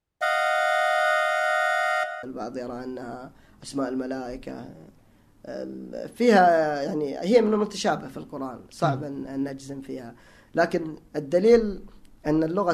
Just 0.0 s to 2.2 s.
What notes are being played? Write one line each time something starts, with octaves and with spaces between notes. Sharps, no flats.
D#5 F5 F#5